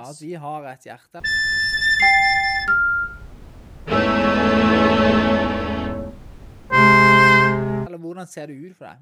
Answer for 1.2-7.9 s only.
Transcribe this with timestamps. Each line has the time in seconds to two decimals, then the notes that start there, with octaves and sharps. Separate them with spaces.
1.24 A6
2.00 G5 C7
2.68 F6
3.88 E2 G#2 A3 C#4
6.72 C3 G#3 C5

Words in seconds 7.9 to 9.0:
Eller hvordan ser det ut for deg?